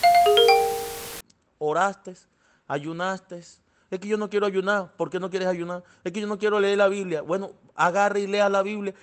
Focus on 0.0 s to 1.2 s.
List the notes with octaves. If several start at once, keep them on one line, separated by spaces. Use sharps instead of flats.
F5
F5
G#4
A#4
G5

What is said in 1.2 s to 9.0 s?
oraste, ayunaste. Es que yo no quiero ayunar. ¿Por qué no quieres ayunar? Es que yo no quiero leer la Biblia. Bueno, agarre y lea la Biblia.